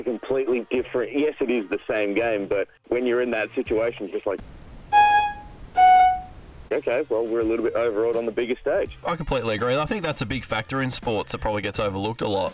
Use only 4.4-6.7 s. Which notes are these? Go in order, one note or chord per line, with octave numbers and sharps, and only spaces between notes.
G#5
F#5